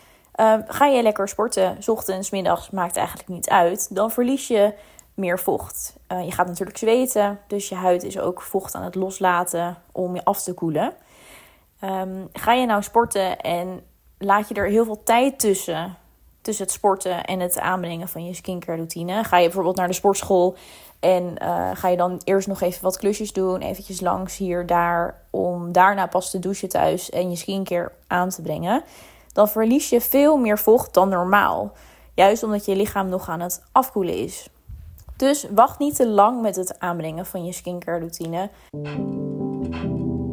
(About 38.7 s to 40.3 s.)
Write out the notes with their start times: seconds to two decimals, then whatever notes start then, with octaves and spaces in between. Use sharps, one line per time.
38.73 D3
38.95 G3 C4
39.17 D3
39.39 G3 C4
39.60 E2
39.83 C3 E3 G3
40.03 E2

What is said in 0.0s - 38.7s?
Uh, ga je lekker sporten, ochtends, middags, maakt eigenlijk niet uit. Dan verlies je meer vocht. Uh, je gaat natuurlijk zweten, dus je huid is ook vocht aan het loslaten om je af te koelen. Um, ga je nou sporten en laat je er heel veel tijd tussen, tussen het sporten en het aanbrengen van je skincare routine. Ga je bijvoorbeeld naar de sportschool en uh, ga je dan eerst nog even wat klusjes doen, eventjes langs hier, daar, om daarna pas te douchen thuis en je skincare aan te brengen. Dan verlies je veel meer vocht dan normaal. Juist omdat je lichaam nog aan het afkoelen is. Dus wacht niet te lang met het aanbrengen van je skincare routine